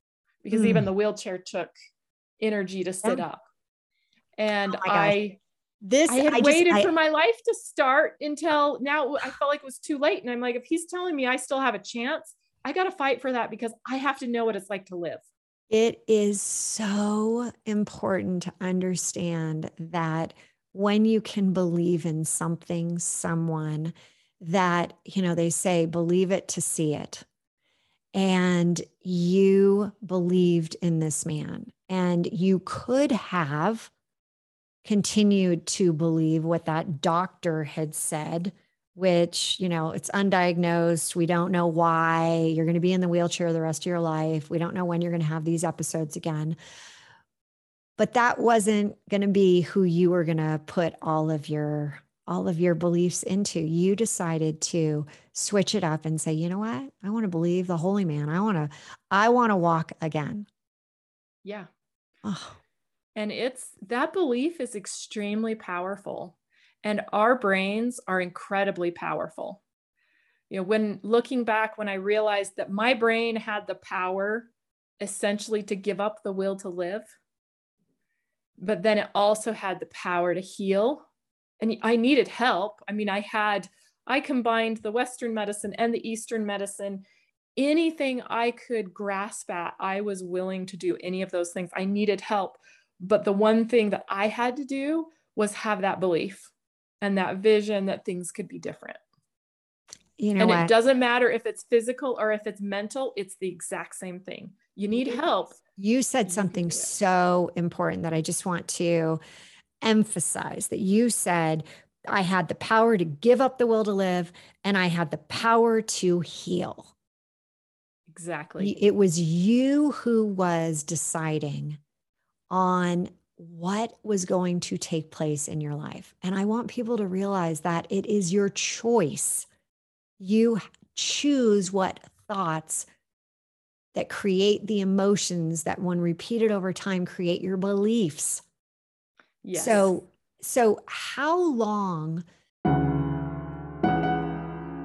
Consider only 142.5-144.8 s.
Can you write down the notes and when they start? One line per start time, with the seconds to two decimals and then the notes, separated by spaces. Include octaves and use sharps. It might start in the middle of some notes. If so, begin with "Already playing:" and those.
142.65 D2 C#3 E3 F#5
143.83 C#2 C#3 E3 F#5
144.03 F#5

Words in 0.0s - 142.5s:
because mm. even the wheelchair took energy to sit yeah. up. And oh I this I had I waited just, I, for my life to start until now I felt like it was too late. And I'm like, if he's telling me I still have a chance, I got to fight for that because I have to know what it's like to live. It is so important to understand that when you can believe in something, someone, that, you know, they say, believe it to see it. And you believed in this man, and you could have continued to believe what that doctor had said which you know it's undiagnosed. We don't know why. You're going to be in the wheelchair the rest of your life. We don't know when you're going to have these episodes again. But that wasn't going to be who you were going to put all of your all of your beliefs into. You decided to switch it up and say you know what? I want to believe the holy man. I want to i want to walk again. Yeah. Oh. And it's that belief is extremely powerful and our brains are incredibly powerful you know when looking back when i realized that my brain had the power essentially to give up the will to live but then it also had the power to heal. And I needed help. I mean, I had, I combined the Western medicine and the Eastern medicine. Anything I could grasp at, I was willing to do any of those things. I needed help. But the one thing that I had to do was have that belief and that vision that things could be different. You know, and what? it doesn't matter if it's physical or if it's mental, it's the exact same thing. You need help. You said something so important that I just want to emphasize that you said, I had the power to give up the will to live and I had the power to heal. Exactly. It was you who was deciding on what was going to take place in your life. And I want people to realize that it is your choice. You choose what thoughts that create the emotions that when repeated over time create your beliefs. Yes. So so how long